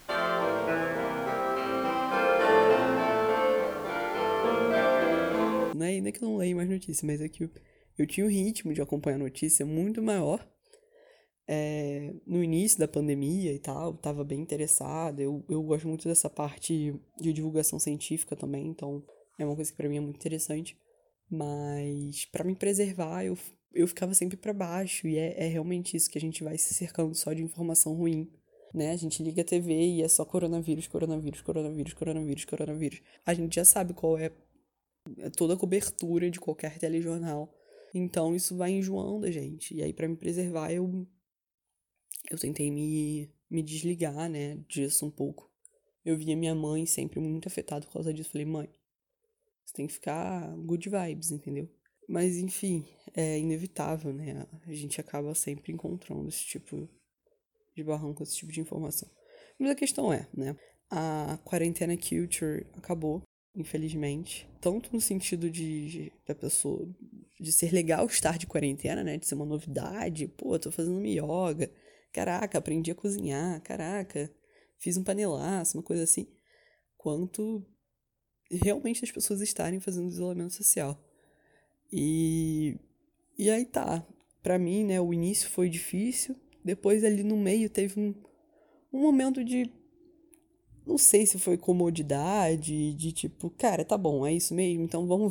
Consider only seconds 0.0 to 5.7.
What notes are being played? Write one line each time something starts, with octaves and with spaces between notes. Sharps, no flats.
F3 A3 C4 G4 D5
A2 E3 A#3
E2 C3 E3
C3 G3 A#3
G3 C4 E4 G4
A2 G3 C4
E3 G3 C4
G3 A#3 F4 A4 C5
A2 F3 A3 D4 A4
A#2 F3 A3 C4
A#2 A3 E4 A4
A3 D4 A4 C5 F5
E2 D3 G3
G3 A#3 D4 F4 A#4
G2 E3 G3 D4 A4
A2 F3 A#3
G3 D4 G4 C5 E5
F2 E3 A#3 E4
E2 E3 A3 C4
E3 G3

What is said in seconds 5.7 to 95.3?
Não é, não é que eu não leio mais notícias, mas é que eu, eu tinha um ritmo de acompanhar notícia muito maior é, no início da pandemia e tal, estava bem interessada. Eu, eu gosto muito dessa parte de divulgação científica também, então é uma coisa que para mim é muito interessante. Mas para me preservar, eu, eu ficava sempre para baixo, e é, é realmente isso que a gente vai se cercando só de informação ruim. Né? A gente liga a TV e é só coronavírus, coronavírus, coronavírus, coronavírus, coronavírus. A gente já sabe qual é toda a cobertura de qualquer telejornal. Então isso vai enjoando a gente. E aí, para me preservar, eu eu tentei me, me desligar, né, disso um pouco. Eu via minha mãe sempre muito afetada por causa disso. Falei, mãe, você tem que ficar good vibes, entendeu? Mas, enfim, é inevitável, né? A gente acaba sempre encontrando esse tipo de barranco, esse tipo de informação. Mas a questão é, né? A quarentena culture acabou, infelizmente. Tanto no sentido de, da pessoa, de ser legal estar de quarentena, né? De ser uma novidade. Pô, tô fazendo yoga caraca, aprendi a cozinhar, caraca, fiz um panelaço, uma coisa assim, quanto realmente as pessoas estarem fazendo isolamento social. E, e aí tá, para mim, né, o início foi difícil, depois ali no meio teve um, um momento de não sei se foi comodidade, de tipo, cara, tá bom, é isso mesmo, então vamos